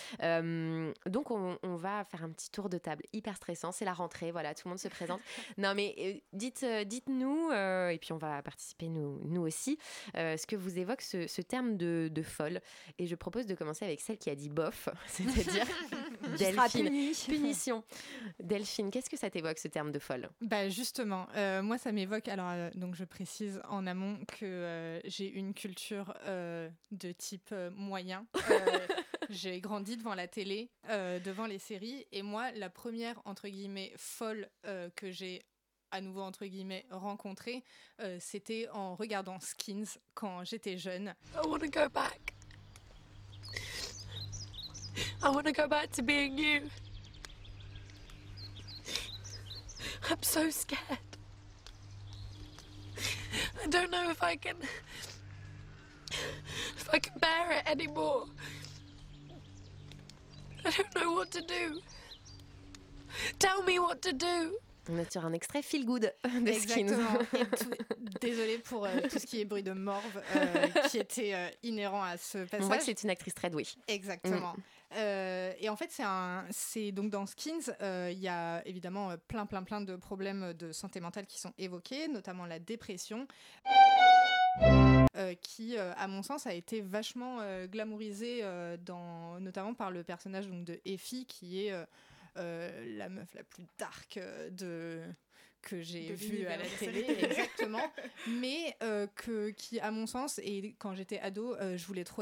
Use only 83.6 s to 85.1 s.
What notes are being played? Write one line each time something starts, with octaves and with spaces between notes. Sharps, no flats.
G5
F#5
C2 C3 G3 C4 E5